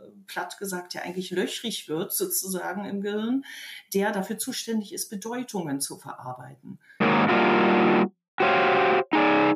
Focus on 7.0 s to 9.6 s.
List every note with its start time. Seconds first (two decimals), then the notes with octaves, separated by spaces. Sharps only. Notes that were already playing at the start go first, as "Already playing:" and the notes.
7.01 G#2 D#3 F#3 A#3
7.29 G3 A#3 D4 D#4 F4 F#4
8.40 F#4 G4 C5 C#5 F5
9.13 D#4 G#4 D5